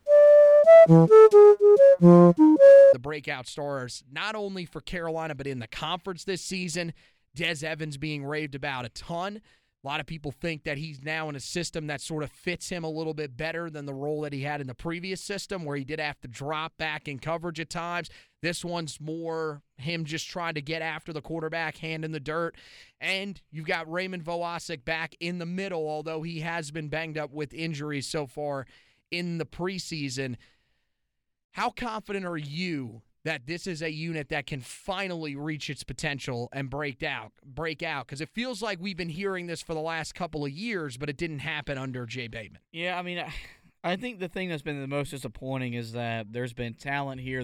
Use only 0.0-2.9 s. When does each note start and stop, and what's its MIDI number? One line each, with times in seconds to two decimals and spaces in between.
0.08 0.63 74
0.65 0.83 76
0.88 1.08 52
1.09 1.26 69
1.33 1.51 68
1.61 1.75 68
1.78 1.93 73
2.01 2.30 53
2.38 2.56 63
2.58 2.91 73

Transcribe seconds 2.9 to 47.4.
the breakout stars, not only for Carolina, but in the conference this season. Des Evans being raved about a ton. A lot of people think that he's now in a system that sort of fits him a little bit better than the role that he had in the previous system, where he did have to drop back in coverage at times. This one's more him just trying to get after the quarterback, hand in the dirt. And you've got Raymond Vohasek back in the middle, although he has been banged up with injuries so far in the preseason. How confident are you that this is a unit that can finally reach its potential and break out break out. Because it feels like we've been hearing this for the last couple of years but it didn't happen under jay bateman. Yeah i mean i think the thing that's been the most disappointing is that there's been talent here.